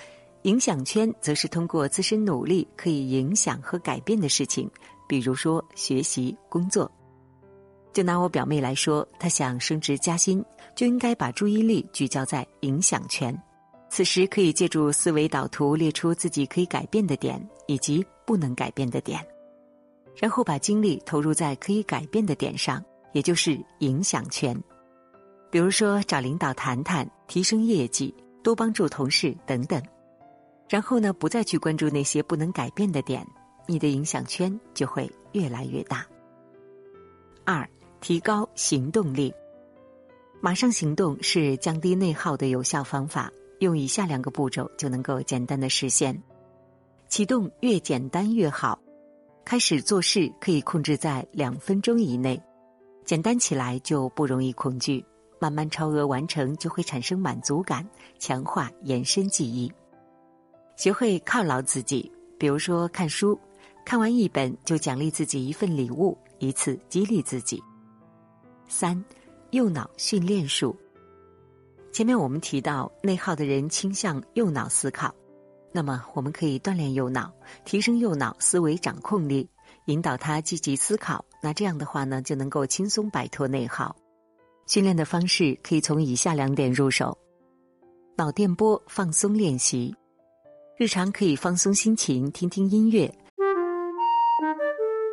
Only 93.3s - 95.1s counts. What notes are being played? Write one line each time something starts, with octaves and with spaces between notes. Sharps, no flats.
G4
F4
A#5
D#4
D5
A4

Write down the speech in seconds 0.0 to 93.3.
影响圈则是通过自身努力可以影响和改变的事情，比如说学习、工作。就拿我表妹来说，她想升职加薪，就应该把注意力聚焦在影响圈。此时可以借助思维导图列出自己可以改变的点以及不能改变的点，然后把精力投入在可以改变的点上，也就是影响圈。比如说找领导谈谈，提升业绩，多帮助同事等等。然后呢，不再去关注那些不能改变的点，你的影响圈就会越来越大。二。提高行动力，马上行动是降低内耗的有效方法。用以下两个步骤就能够简单的实现。启动越简单越好，开始做事可以控制在两分钟以内，简单起来就不容易恐惧。慢慢超额完成就会产生满足感，强化延伸记忆。学会犒劳自己，比如说看书，看完一本就奖励自己一份礼物，以此激励自己。三，右脑训练术。前面我们提到，内耗的人倾向右脑思考，那么我们可以锻炼右脑，提升右脑思维掌控力，引导他积极思考。那这样的话呢，就能够轻松摆脱内耗。训练的方式可以从以下两点入手：脑电波放松练习，日常可以放松心情，听听音乐，